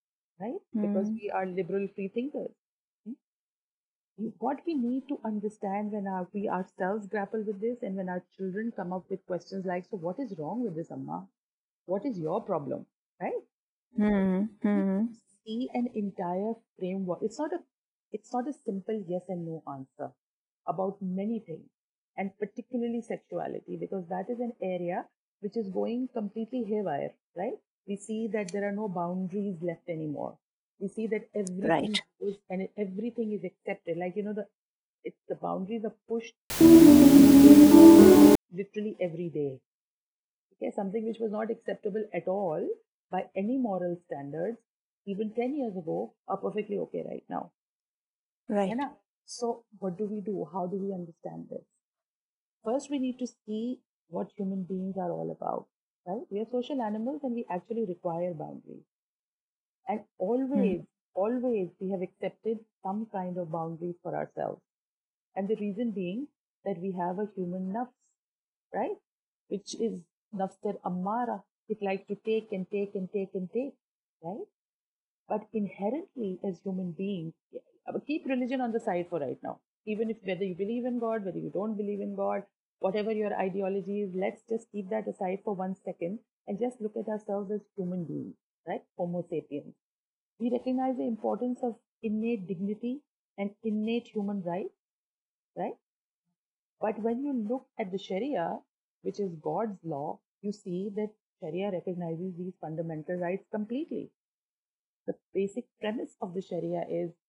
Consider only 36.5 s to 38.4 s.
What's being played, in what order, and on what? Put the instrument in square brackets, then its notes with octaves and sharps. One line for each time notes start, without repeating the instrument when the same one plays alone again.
[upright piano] E2 [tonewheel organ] E4
[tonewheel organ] D4
[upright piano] E2
[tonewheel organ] C#4
[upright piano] G#3
[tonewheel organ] C#4
C#4
[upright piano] G#3 [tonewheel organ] D4
[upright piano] D4 [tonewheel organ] E4
[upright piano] G#3 [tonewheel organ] F#4
[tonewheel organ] D4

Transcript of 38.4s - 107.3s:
literally every day okay something which was not acceptable at all by any moral standards even 10 years ago are perfectly okay right now Right. है So, what do we do? How do we understand this? First, we need to see what human beings are all about, right? We are social animals and we actually require boundaries. And hmm. always, always we have accepted some kind of boundaries for ourselves. And the reason being that we have a human nafs, right? Which is nafs ammara. It likes to take and take and take and take, right? But inherently, as human beings, keep religion on the side for right now. Even if whether you believe in God, whether you don't believe in God, whatever your ideology is, let's just keep that aside for one second and just look at ourselves as human beings, right? Homo sapiens. We recognize the importance of innate dignity and innate human rights, right? But when you look at the Sharia, which is God's law, you see that Sharia recognizes these fundamental rights completely the basic premise of the Sharia is